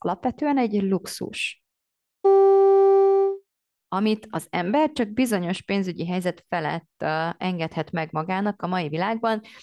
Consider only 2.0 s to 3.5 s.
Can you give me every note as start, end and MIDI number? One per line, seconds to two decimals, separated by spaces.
2.25 3.31 67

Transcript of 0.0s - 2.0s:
alapvetően egy luxus,